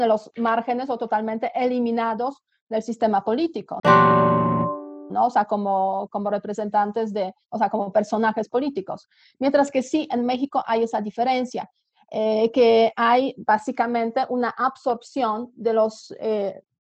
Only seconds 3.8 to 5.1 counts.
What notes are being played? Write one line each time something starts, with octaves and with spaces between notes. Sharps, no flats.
E2 A#2 F#3 D4 F#4 G4 D5 C6